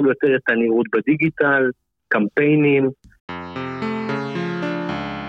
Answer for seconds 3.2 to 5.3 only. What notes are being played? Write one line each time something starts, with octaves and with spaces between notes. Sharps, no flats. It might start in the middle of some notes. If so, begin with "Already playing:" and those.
F2
C3
A3
C#3
F3
D4
C#2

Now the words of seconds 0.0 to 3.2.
ויותר את הנראות בדיגיטל, קמפיינים,